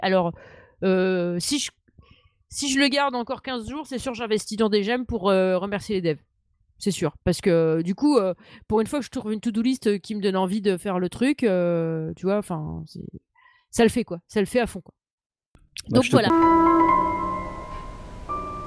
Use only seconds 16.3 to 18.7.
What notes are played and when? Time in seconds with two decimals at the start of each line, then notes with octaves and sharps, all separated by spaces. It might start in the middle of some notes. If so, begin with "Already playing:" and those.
Already playing: E4 B5
16.42 B5
16.66 C6
16.80 B5
16.89 C6
18.29 D6